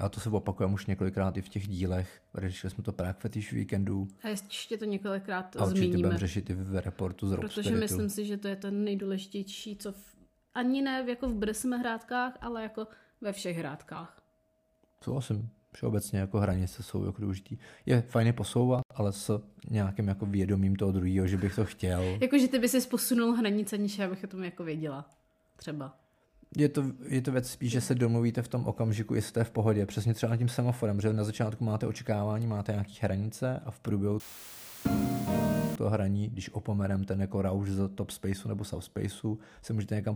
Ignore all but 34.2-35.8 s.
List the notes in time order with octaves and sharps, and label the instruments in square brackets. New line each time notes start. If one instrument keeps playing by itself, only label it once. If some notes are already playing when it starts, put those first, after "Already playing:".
[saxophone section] F#2 F5 [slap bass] B2 G#3 C#4
[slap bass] A#1 D#2 [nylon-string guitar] G3 A3 A#3 [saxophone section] D#4